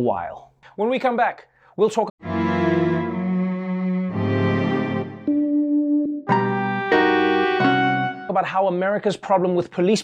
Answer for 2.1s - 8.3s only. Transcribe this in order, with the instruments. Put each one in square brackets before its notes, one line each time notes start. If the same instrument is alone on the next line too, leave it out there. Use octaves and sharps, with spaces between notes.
[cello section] F#2 E3 A#3 E4 F4
F#3
G#2 C#3 F3 A3 C4 G4
[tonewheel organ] D4
[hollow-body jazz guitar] B2 G3 A#5 [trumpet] G4
[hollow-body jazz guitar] G2 D#4 A#4 [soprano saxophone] F#4
[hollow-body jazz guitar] C2 C#4 [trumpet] F#5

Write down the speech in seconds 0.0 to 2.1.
while. When we come back, we'll talk